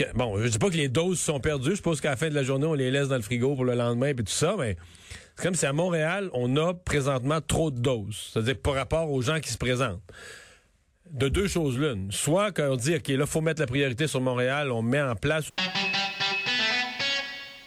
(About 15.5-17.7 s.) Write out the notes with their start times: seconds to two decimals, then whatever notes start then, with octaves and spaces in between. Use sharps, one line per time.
15.59 F#3
15.76 G3
15.94 G3
16.21 G3
16.48 B3
16.60 A3
16.71 B3
17.01 C#4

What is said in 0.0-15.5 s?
bon, je dis pas que les doses sont perdues. Je suppose qu'à la fin de la journée, on les laisse dans le frigo pour le lendemain et tout ça, mais c'est comme si à Montréal, on a présentement trop de doses. C'est-à-dire par rapport aux gens qui se présentent de deux choses l'une. Soit qu'on dit, OK, là, faut mettre la priorité sur Montréal, on met en place